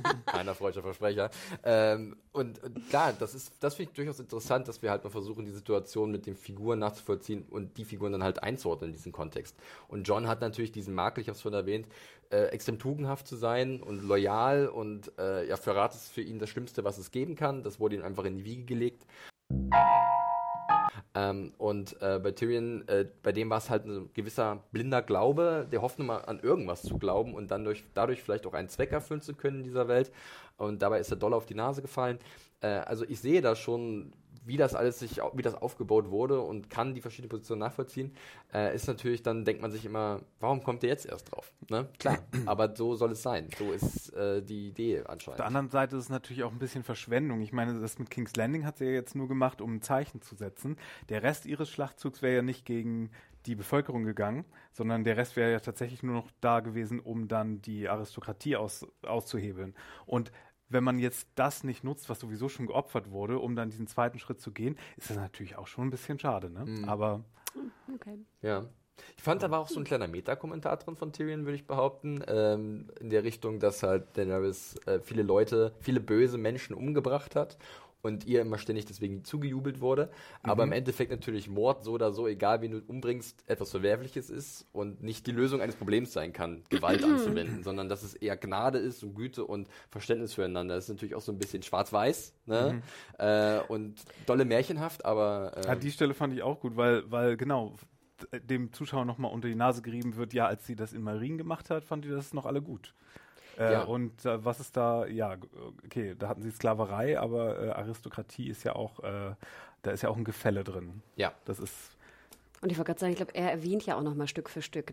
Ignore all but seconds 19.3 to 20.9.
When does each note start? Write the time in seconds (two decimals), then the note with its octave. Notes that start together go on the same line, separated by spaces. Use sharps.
19.50 C2
19.72 F5 G#5 A#5 B5
20.69 G#5 A5 D#6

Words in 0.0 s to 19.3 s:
Keiner freudscher Versprecher. Ähm, und, und klar, das ist, das finde ich durchaus interessant, dass wir halt mal versuchen, die Situation mit den Figuren nachzuvollziehen und die Figuren dann halt einzuordnen in diesen Kontext. Und John hat natürlich diesen Makel, ich habe es schon erwähnt, äh, extrem tugendhaft zu sein und loyal und äh, ja, Verrat ist für ihn das Schlimmste, was es geben kann. Das wurde ihm einfach in die Wiege gelegt.